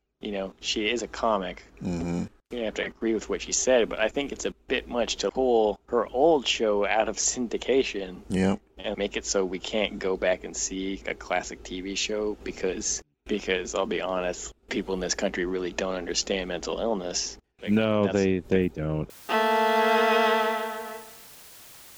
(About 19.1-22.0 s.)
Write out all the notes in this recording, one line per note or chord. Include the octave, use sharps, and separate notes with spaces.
A3 A#3